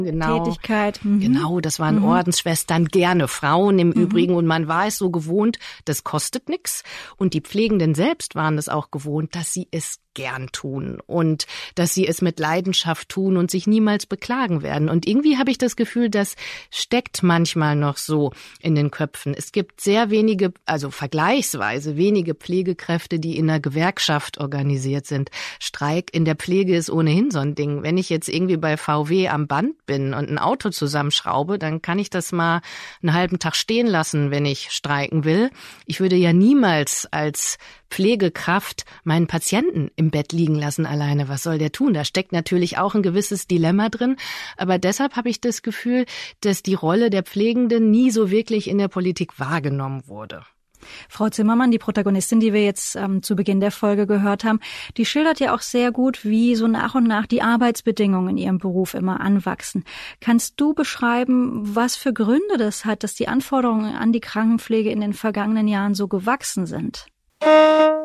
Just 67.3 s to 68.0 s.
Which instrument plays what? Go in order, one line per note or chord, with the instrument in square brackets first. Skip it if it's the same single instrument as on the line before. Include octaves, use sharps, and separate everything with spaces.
[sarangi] D#4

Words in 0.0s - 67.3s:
genau, Tätigkeit. Mhm. genau, das waren mhm. Ordensschwestern, gerne Frauen im mhm. Übrigen und man war es so gewohnt, das kostet nichts und die Pflegenden selbst waren es auch gewohnt, dass sie es gern tun und dass sie es mit Leidenschaft tun und sich niemals beklagen werden. Und irgendwie habe ich das Gefühl, das steckt manchmal noch so in den Köpfen. Es gibt sehr wenige, also vergleichsweise wenige Pflegekräfte, die in einer Gewerkschaft organisiert sind. Streik in der Pflege ist ohnehin so ein Ding. Wenn ich jetzt irgendwie bei VW am Band bin und ein Auto zusammenschraube, dann kann ich das mal einen halben Tag stehen lassen, wenn ich streiken will. Ich würde ja niemals als Pflegekraft meinen Patienten im Bett liegen lassen alleine. Was soll der tun? Da steckt natürlich auch ein gewisses Dilemma drin. Aber deshalb habe ich das Gefühl, dass die Rolle der Pflegenden nie so wirklich in der Politik wahrgenommen wurde. Frau Zimmermann, die Protagonistin, die wir jetzt ähm, zu Beginn der Folge gehört haben, die schildert ja auch sehr gut, wie so nach und nach die Arbeitsbedingungen in ihrem Beruf immer anwachsen. Kannst du beschreiben, was für Gründe das hat, dass die Anforderungen an die Krankenpflege in den vergangenen Jahren so gewachsen sind?